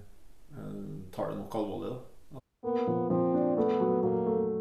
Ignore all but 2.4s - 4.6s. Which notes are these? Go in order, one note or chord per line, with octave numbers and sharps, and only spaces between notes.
A#3 B3
F3
F3 C4
D4
A3 B3
F#3
F#3 A#3
A3